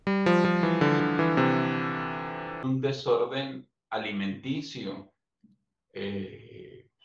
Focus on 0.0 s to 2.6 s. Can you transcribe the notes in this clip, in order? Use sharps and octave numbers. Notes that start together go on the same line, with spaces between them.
G3
F3
F3
E3
D3
D3
E3
C3